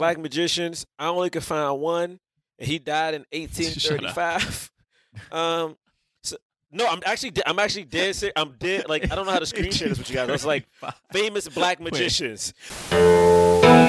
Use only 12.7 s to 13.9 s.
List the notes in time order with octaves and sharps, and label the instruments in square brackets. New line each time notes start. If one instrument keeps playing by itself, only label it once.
[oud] F2
E3 B3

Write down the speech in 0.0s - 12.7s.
black magicians. I only could find one, and he died in 1835. um, so, no, I'm actually de- I'm actually dead. Ser- I'm dead. Like I don't know how to screen share this with you guys. I was like famous black magicians.